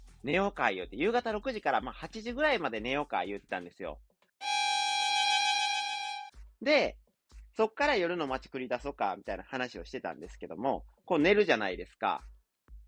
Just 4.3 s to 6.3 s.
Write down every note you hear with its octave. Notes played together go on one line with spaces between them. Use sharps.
G5 G#5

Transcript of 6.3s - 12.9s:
で、そっから夜の街繰り出そうか、みたいな話をしてたんですけども、こう寝るじゃないですか。